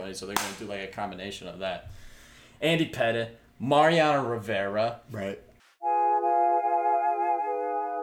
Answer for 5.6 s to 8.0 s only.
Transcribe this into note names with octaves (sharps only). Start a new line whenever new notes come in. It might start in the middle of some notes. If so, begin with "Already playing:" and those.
F4 G#4 B4 F5 G#5
F5 G#5
F4 G#4 B4
D#4 G#4 B4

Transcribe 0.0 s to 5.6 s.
Right. So they're gonna do like a combination of that. Andy Pettitte, Mariano Rivera, Right.